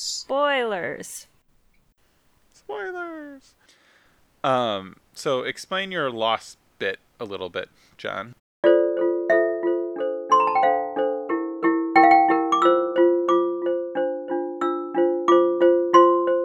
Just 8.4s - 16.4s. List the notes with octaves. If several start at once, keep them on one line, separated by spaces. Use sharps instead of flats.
F4 A4 C5 D5
F4 A4 C5
F4 A4 C5 E5
F4 A4 C5
D4 A4 C5
D4 A4 C5 C6
A#5
A5
G5
D4 A4 C5 F5
D4 A4 C5
E4 G4 A#4
E4 G4 A#4
E4 G4 A#4 G5
F5
G5
E4 G4 A#4
D6
F4 C5 E6
F4 C5
F4 C5 D6
F4 C5
D4 F4 C5
D4 F4 C5
D4 F4 C5 E6
D4 F4 C5
F4 C5 D6
F4 C5
F4 C5 C6
C5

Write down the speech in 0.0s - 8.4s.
Spoilers. Spoilers. Um. So explain your lost bit a little bit, John.